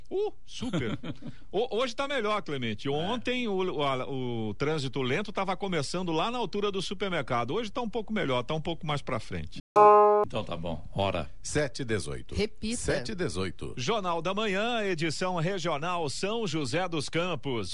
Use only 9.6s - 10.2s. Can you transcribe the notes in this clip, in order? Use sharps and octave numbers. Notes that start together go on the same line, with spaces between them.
G#3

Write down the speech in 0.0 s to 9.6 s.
Uh, super. o, hoje está melhor, Clemente. Ontem é. o, o, o, trânsito lento estava começando lá na altura do supermercado. Hoje está um pouco melhor, está um pouco mais para frente.